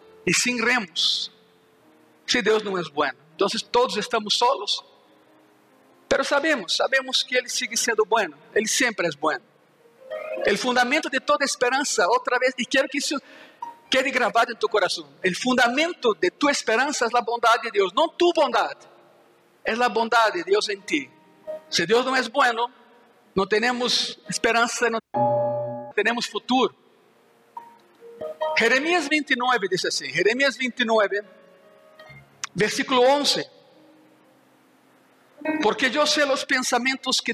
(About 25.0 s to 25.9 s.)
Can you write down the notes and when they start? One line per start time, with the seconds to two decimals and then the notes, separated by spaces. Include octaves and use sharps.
25.14 B2 D5 G#5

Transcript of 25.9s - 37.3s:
temos futuro. Jeremias 29 diz assim: Jeremias 29, versículo 11. Porque eu sei os pensamentos que